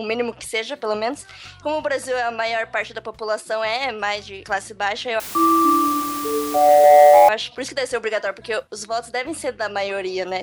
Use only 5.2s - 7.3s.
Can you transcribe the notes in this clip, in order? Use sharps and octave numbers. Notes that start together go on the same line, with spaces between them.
E4 D6
D4
D4
A4
D5 F#5
D5 F#5
G#5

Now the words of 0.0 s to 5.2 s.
mínimo que seja, pelo menos. Como o Brasil é a maior parte da população é mais de classe baixa, eu